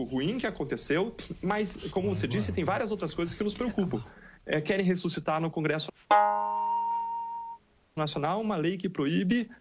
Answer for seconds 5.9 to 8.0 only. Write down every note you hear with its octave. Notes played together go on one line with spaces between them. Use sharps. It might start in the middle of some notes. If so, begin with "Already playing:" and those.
G#3 A#5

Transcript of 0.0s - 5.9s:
ruim que aconteceu, mas, como você disse, tem várias outras coisas que nos preocupam. É, querem ressuscitar no Congresso